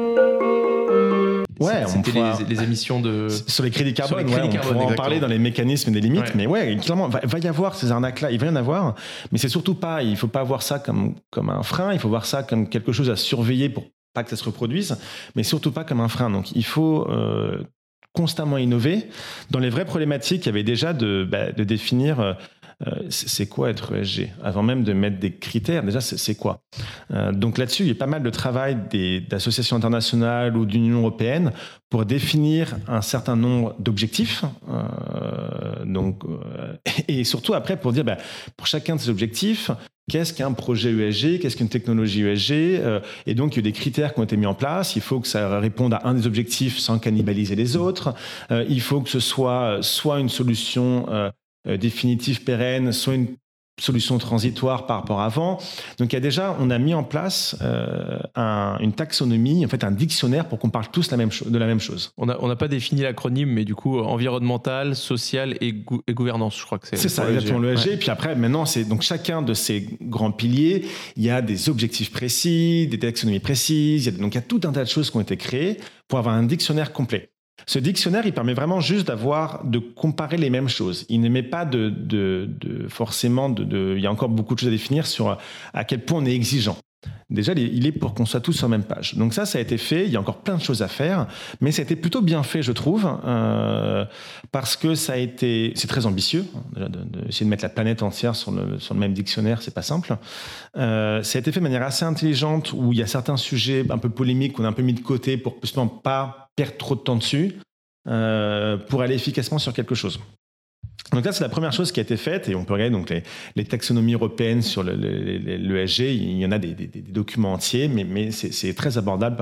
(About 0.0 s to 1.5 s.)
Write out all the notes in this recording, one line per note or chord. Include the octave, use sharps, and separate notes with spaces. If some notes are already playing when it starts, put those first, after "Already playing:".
Already playing: A#3
C5
A#3 G4
G4
G3 A#4
G4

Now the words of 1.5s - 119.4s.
ouais, c'était les, les, émissions de... Sur les crédits carbone, on pourra en parler dans les mécanismes et des limites, mais ouais, clairement, va, va y avoir ces arnaques-là, il va y en avoir, mais c'est surtout pas, il faut pas voir ça comme, comme un frein, il faut voir ça comme quelque chose à surveiller pour pas que ça se reproduise, mais surtout pas comme un frein. Donc il faut euh, constamment innover dans les vraies problématiques. Il y avait déjà de, bah, de définir euh, c'est quoi être ESG Avant même de mettre des critères, déjà, c'est quoi? Euh, Donc là-dessus, il y a pas mal de travail d'associations internationales ou d'Union européenne pour définir un certain nombre d'objectifs. Euh, donc, et surtout après pour dire, bah, pour chacun de ces objectifs, qu'est-ce qu'un projet ESG, qu'est-ce qu'une technologie ESG, et donc il y a des critères qui ont été mis en place. Il faut que ça réponde à un des objectifs sans cannibaliser les autres. il faut que ce soit soit une solution définitive pérenne, soit une solution transitoire par rapport à avant. Donc il y a déjà, on a mis en place euh, un, une taxonomie, en fait un dictionnaire pour qu'on parle tous la même de la même chose. On n'a on a pas défini l'acronyme, mais du coup environnemental, social et, et gouvernance, je crois que c'est. C'est ça, exactement le ESG. Et puis après, maintenant, c'est donc chacun de ces grands piliers, il y a des objectifs précis, des taxonomies précises. Il y a, donc il y a tout un tas de choses qui ont été créées pour avoir un dictionnaire complet. Ce dictionnaire, il permet vraiment juste d'avoir, de comparer les mêmes choses. Il ne met pas de, de, de forcément de, de, il y a encore beaucoup de choses à définir sur à quel point on est exigeant. Déjà, il est pour qu'on soit tous sur la même page. Donc ça, ça a été fait. Il y a encore plein de choses à faire, mais ça a été plutôt bien fait, je trouve, euh, parce que ça a été, c'est très ambitieux. Hein, d'essayer de, mettre la planète entière sur le, sur le même dictionnaire, c'est pas simple. Euh, ça a été fait de manière assez intelligente, où il y a certains sujets un peu polémiques qu'on a un peu mis de côté pour justement pas perdre trop de temps dessus, euh, pour aller efficacement sur quelque chose. Donc là, c'est la première chose qui a été faite, et on peut regarder donc les, les taxonomies européennes sur l'ESG. Le, il y en a des, des, des documents entiers, mais, mais c'est très abordable